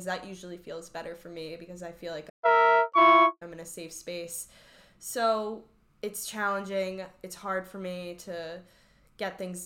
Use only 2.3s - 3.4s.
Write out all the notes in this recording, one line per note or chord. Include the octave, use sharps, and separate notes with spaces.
A#4 E5
E4 F4 C#6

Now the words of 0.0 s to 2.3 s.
that usually feels better for me because I feel like